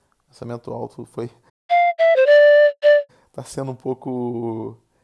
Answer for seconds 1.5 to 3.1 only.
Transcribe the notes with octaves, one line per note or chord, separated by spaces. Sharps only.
F5
E5
C5
D5
D5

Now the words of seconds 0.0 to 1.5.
O pensamento alto foi